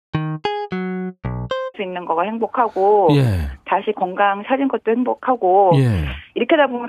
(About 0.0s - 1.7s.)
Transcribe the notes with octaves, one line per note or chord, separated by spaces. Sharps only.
D#3
G#4
F#3
B1
C5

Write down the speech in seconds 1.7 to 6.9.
수 있는 거가 행복하고 예. 다시 건강 찾은 것도 행복하고 예. 이렇게 하다 보면